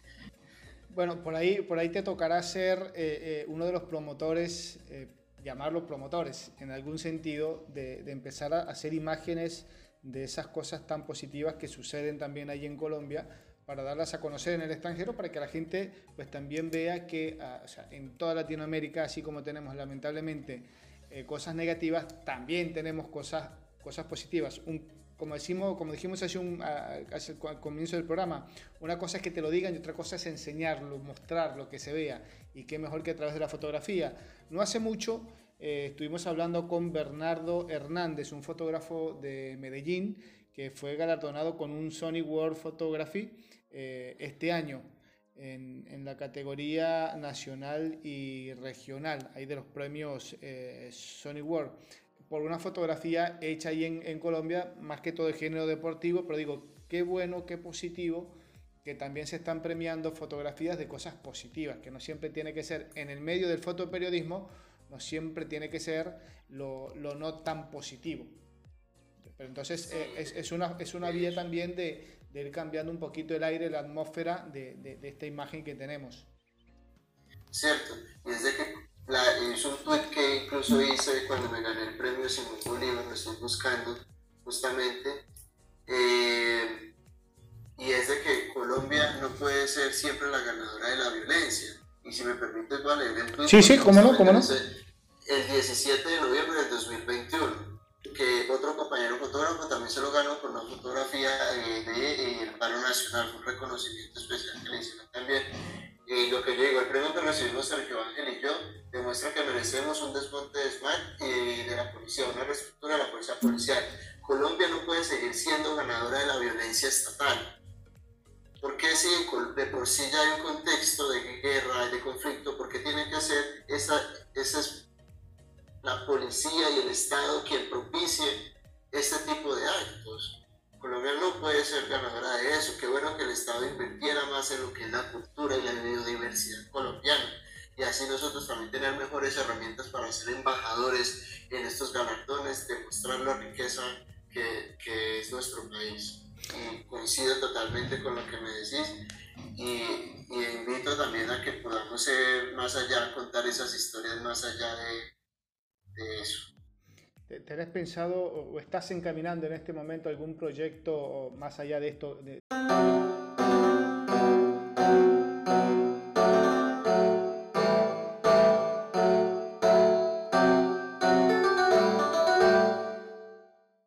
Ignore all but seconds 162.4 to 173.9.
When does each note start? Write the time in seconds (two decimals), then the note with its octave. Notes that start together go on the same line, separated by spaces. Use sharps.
162.51 C4
162.69 C3 F#3 D4
163.38 B2 G3 C4
163.51 D4
163.63 C4
164.08 B2 G3
164.77 B2 F#3 C4
165.46 B2 F#3
166.16 A2 F#3 D4
166.33 C4
166.43 D4
166.51 C4
166.85 A2 F#3
167.55 A2 E3 G3
168.24 A2 E3 G3 D4
168.94 A2 F#3
169.62 A2 F#3 E4
170.33 C3 F#3 G4
171.01 C3 F#3 F#4
171.29 A4
171.44 G4
171.57 F#4
171.71 A2 G3 E4
171.99 D4
172.13 E4
172.27 F#4
172.40 A2 G3 G4